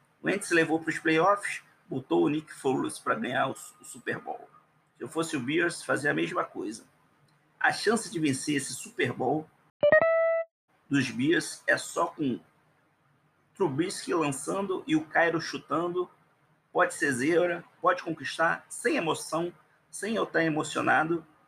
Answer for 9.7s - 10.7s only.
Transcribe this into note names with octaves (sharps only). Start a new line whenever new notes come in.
D5
D#5
E5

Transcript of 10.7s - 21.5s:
dos Bears é só com Trubisky lançando e o Cairo chutando. Pode ser zebra, pode conquistar, sem emoção, sem eu estar emocionado.